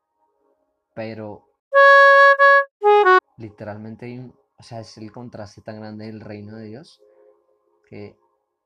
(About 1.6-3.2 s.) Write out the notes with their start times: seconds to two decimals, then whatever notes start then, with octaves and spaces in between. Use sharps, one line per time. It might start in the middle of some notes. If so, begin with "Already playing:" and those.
1.73 C#5
2.38 C#5
2.82 G#4
3.04 F#4